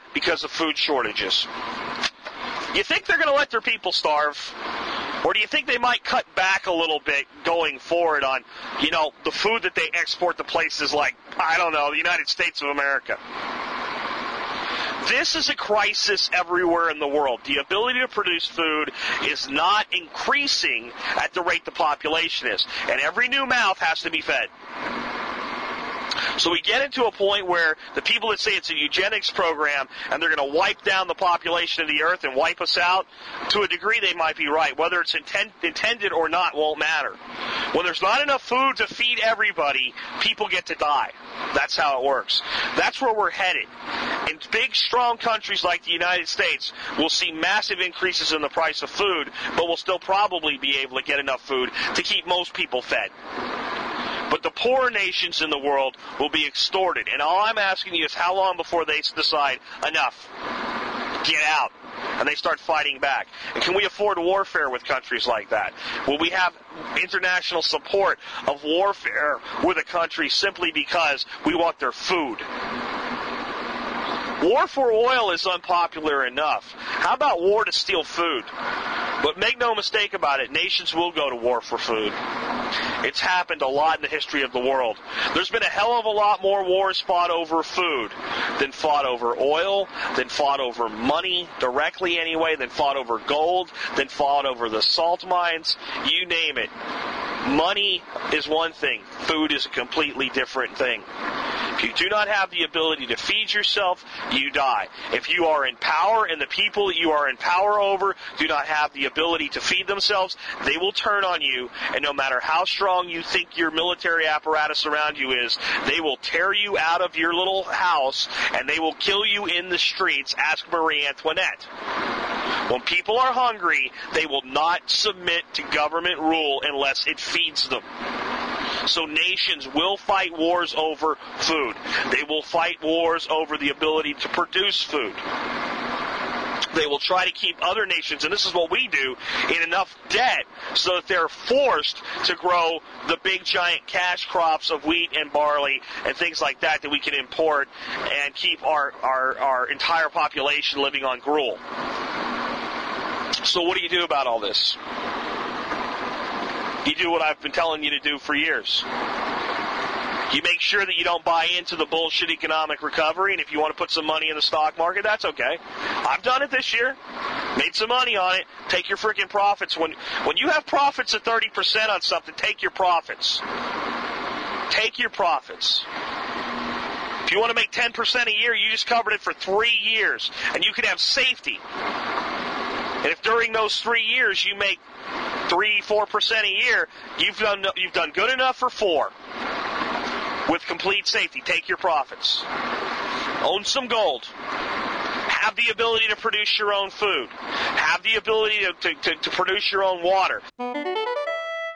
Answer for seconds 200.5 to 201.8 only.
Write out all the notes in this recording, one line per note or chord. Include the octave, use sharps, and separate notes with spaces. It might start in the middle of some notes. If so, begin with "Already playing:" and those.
B3
D4
F#4
A4
B4
D5
E5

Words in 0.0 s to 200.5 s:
Because of food shortages. You think they're going to let their people starve? Or do you think they might cut back a little bit going forward on, you know, the food that they export to places like, I don't know, the United States of America? This is a crisis everywhere in the world. The ability to produce food is not increasing at the rate the population is. And every new mouth has to be fed. So we get into a point where the people that say it's a eugenics program and they're going to wipe down the population of the earth and wipe us out, to a degree they might be right. Whether it's intent, intended or not won't matter. When there's not enough food to feed everybody, people get to die. That's how it works. That's where we're headed. In big, strong countries like the United States, we'll see massive increases in the price of food, but we'll still probably be able to get enough food to keep most people fed. But the poorer nations in the world will be extorted. And all I'm asking you is how long before they decide enough? Get out. And they start fighting back. And can we afford warfare with countries like that? Will we have international support of warfare with a country simply because we want their food? War for oil is unpopular enough. How about war to steal food? But make no mistake about it, nations will go to war for food. It's happened a lot in the history of the world. There's been a hell of a lot more wars fought over food than fought over oil, than fought over money, directly anyway, than fought over gold, than fought over the salt mines, you name it. Money is one thing, food is a completely different thing. If you do not have the ability to feed yourself, you die. If you are in power and the people you are in power over do not have the ability to feed themselves, they will turn on you, and no matter how strong you think your military apparatus around you is, they will tear you out of your little house and they will kill you in the streets. Ask Marie Antoinette. When people are hungry, they will not submit to government rule unless it feeds them. So nations will fight wars over food. They will fight wars over the ability to produce food. They will try to keep other nations, and this is what we do, in enough debt so that they're forced to grow the big giant cash crops of wheat and barley and things like that that we can import and keep our, our, our entire population living on gruel. So what do you do about all this? You do what I've been telling you to do for years. You make sure that you don't buy into the bullshit economic recovery, and if you want to put some money in the stock market, that's okay. I've done it this year. Made some money on it. Take your freaking profits. When when you have profits at 30% on something, take your profits. Take your profits. If you want to make 10% a year, you just covered it for three years, and you can have safety. And if during those three years you make three, four percent a year, you've done you've done good enough for four. With complete safety, take your profits. Own some gold. Have the ability to produce your own food. Have the ability to, to, to, to produce your own water.